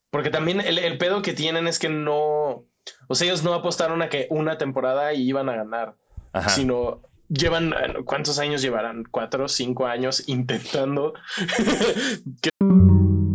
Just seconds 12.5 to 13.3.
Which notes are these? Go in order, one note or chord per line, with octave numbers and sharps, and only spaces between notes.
G3
F#3
F#2
D#3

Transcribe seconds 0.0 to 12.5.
Porque también el, pedo que tienen es que no. O sea, ellos no apostaron a que una temporada y iban a ganar. Sino llevan, eh, ¿cuántos años llevarán? Cuatro, cinco años intentando que